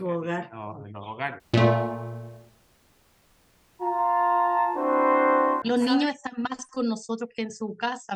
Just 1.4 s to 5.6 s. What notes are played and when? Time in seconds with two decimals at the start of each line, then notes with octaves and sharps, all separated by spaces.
1.54 A#2 A3
3.81 F4 A5 A#5
4.76 C4 D4 E4 F#4 B4 C5